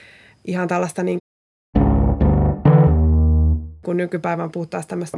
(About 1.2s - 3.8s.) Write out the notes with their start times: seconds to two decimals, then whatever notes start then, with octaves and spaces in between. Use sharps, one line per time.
1.75 G#1 C#2
2.21 G1 D2
2.65 D3 E3
2.86 D#2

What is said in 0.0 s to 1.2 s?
Ihan tällaista niin